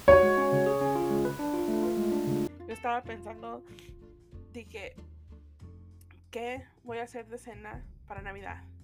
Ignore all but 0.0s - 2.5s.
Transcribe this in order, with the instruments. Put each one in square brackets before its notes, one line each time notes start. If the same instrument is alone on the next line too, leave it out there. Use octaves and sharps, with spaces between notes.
[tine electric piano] F#4 [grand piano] C#5
[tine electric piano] G#3
C#4
C#3
G#4
C#4
F4
G#3
B4
D4
F4
A3
F4
G#3
D4
C#3